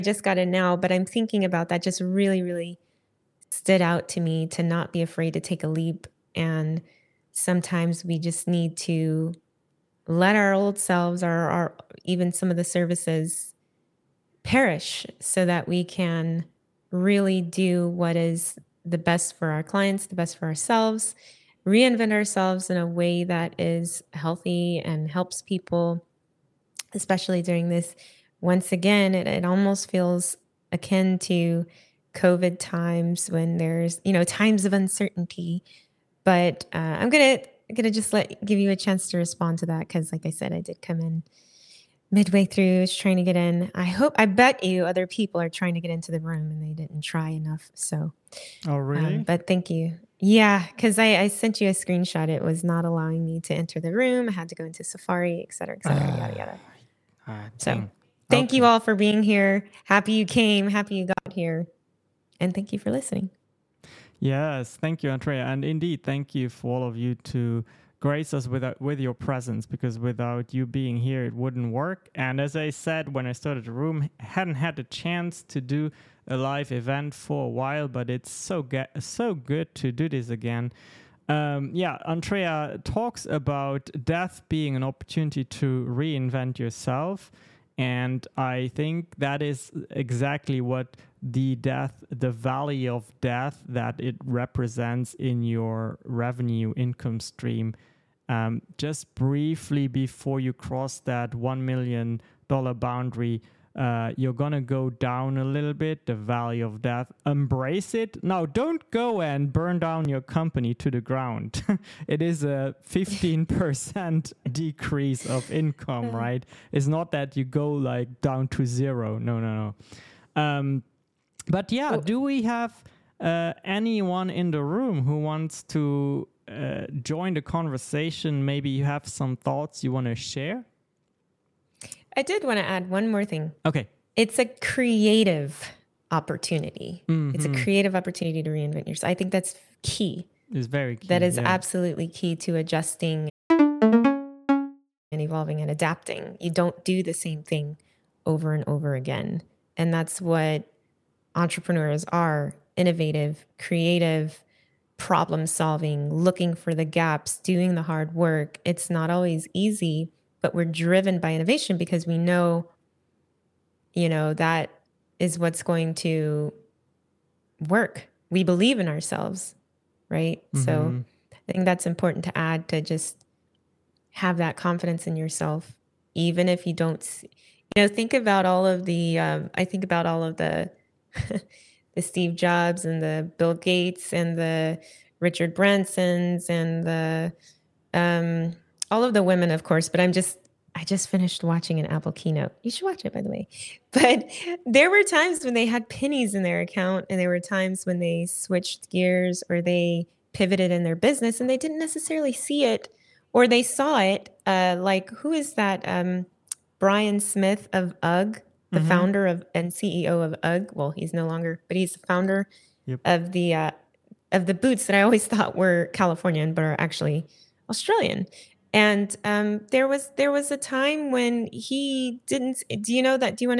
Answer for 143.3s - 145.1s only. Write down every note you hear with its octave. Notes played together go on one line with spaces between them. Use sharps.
E4
D4
A3
A#3
C#4
C#4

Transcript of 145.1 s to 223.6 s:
and evolving and adapting. You don't do the same thing over and over again. And that's what entrepreneurs are innovative, creative, problem solving, looking for the gaps, doing the hard work. It's not always easy, but we're driven by innovation because we know you know, that is what's going to work. We believe in ourselves, right? Mm-hmm. So I think that's important to add to just have that confidence in yourself, even if you don't, see, you know, think about all of the, um, I think about all of the, the Steve Jobs and the Bill Gates and the Richard Bransons and the, um, all of the women, of course, but I'm just I just finished watching an Apple keynote. You should watch it, by the way. But there were times when they had pennies in their account, and there were times when they switched gears or they pivoted in their business and they didn't necessarily see it or they saw it. Uh, like, who is that? Um, Brian Smith of UGG, the mm-hmm. founder of and CEO of UGG. Well, he's no longer, but he's the founder yep. of the uh, of the boots that I always thought were Californian, but are actually Australian. And um, there was there was a time when he didn't. Do you know that? Do you want